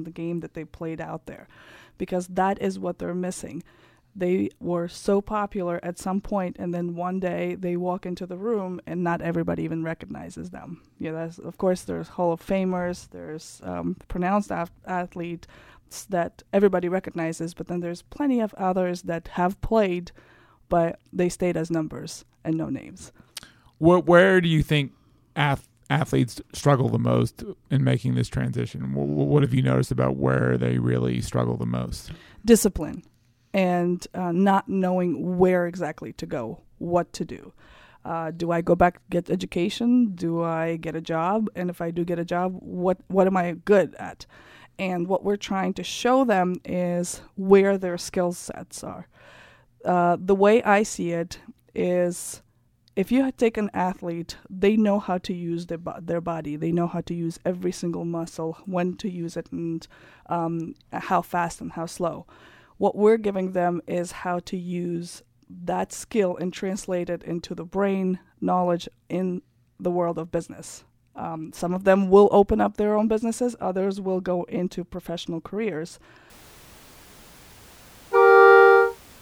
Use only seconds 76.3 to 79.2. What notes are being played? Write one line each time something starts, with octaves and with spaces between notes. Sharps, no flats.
G4 A#4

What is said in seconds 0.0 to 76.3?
the game that they played out there, because that is what they're missing. They were so popular at some point, and then one day they walk into the room, and not everybody even recognizes them. Yeah, that's, of course, there's Hall of Famers, there's um, pronounced af- athlete, that everybody recognizes, but then there's plenty of others that have played, but they stayed as numbers and no names. Where, where do you think ath- athletes struggle the most in making this transition? Wh- wh- What have you noticed about where they really struggle the most? Discipline and uh, not knowing where exactly to go, what to do. Uh, do I go back get education? Do I get a job? And if I do get a job, what what am I good at? And what we're trying to show them is where their skill sets are. Uh, the way I see it is if you take an athlete, they know how to use their, bo- their body. They know how to use every single muscle, when to use it, and um, how fast and how slow. What we're giving them is how to use that skill and translate it into the brain knowledge in the world of business. Um, some of them will open up their own businesses, others will go into professional careers.